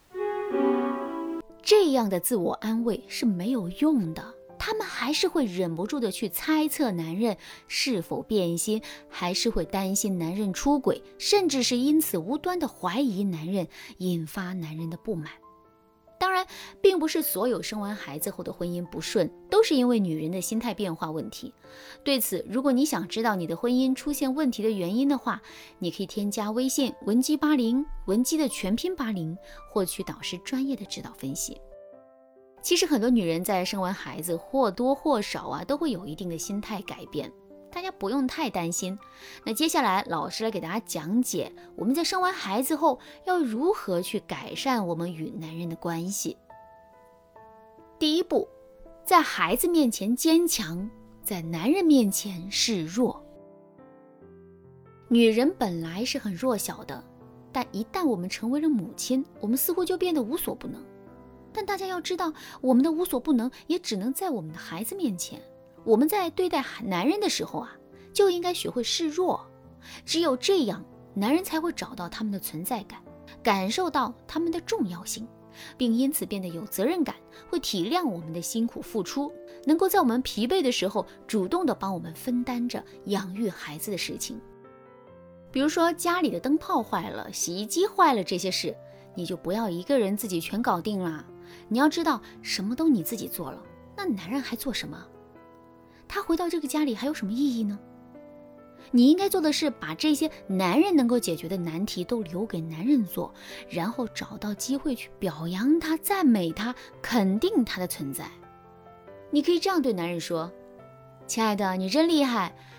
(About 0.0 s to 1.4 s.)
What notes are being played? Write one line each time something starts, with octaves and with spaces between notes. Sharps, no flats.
F#4 G#4
B3 C#4 F#4 G4
E4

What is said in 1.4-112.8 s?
这样的自我安慰是没有用的。他们还是会忍不住的去猜测男人是否变心，还是会担心男人出轨，甚至是因此无端的怀疑男人，引发男人的不满。当然，并不是所有生完孩子后的婚姻不顺都是因为女人的心态变化问题。对此，如果你想知道你的婚姻出现问题的原因的话，你可以添加微信文姬八零，文姬的全拼八零，获取导师专业的指导分析。其实，很多女人在生完孩子或多或少啊，都会有一定的心态改变。大家不用太担心。那接下来，老师来给大家讲解我们在生完孩子后要如何去改善我们与男人的关系。第一步，在孩子面前坚强，在男人面前示弱。女人本来是很弱小的，但一旦我们成为了母亲，我们似乎就变得无所不能。但大家要知道，我们的无所不能也只能在我们的孩子面前。我们在对待男人的时候啊，就应该学会示弱。只有这样，男人才会找到他们的存在感，感受到他们的重要性，并因此变得有责任感，会体谅我们的辛苦付出，能够在我们疲惫的时候主动的帮我们分担着养育孩子的事情。比如说家里的灯泡坏了，洗衣机坏了这些事，你就不要一个人自己全搞定啦。你要知道，什么都你自己做了，那男人还做什么？他回到这个家里还有什么意义呢？你应该做的是把这些男人能够解决的难题都留给男人做，然后找到机会去表扬他、赞美他、肯定他的存在。你可以这样对男人说：“亲爱的，你真厉害！